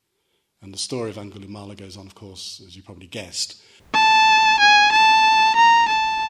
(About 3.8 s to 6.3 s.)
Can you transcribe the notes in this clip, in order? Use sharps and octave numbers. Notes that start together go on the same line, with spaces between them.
A5
G#5
A5
A#5
A5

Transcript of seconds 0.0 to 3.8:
And the story of Angulimala goes on, of course, as you probably guessed,